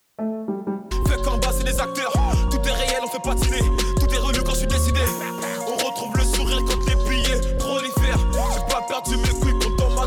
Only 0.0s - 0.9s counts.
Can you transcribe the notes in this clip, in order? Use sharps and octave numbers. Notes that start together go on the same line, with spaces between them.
A3
G3
G3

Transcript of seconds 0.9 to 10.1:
Fait qu'en bas, c'est des acteurs. Tout est réel, on fait patiner. Tout est relu quand je suis décidé. On retrouve le sourire quand les billets prolifèrent. J'ai pas perdu mes couilles quand on m'a